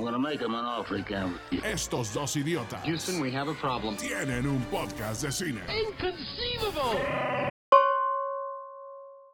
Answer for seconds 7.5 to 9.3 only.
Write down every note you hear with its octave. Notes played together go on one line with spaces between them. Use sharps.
C#5 C6 C#6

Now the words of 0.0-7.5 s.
gonna make him an offer he can't refuse. estos dos idiotas Houston, we have a problem. tienen un podcast de cine. ¡Inconceivable!